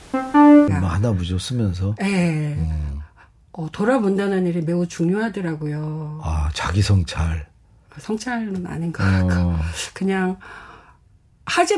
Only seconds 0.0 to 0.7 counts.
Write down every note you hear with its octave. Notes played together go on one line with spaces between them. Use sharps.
C4
D4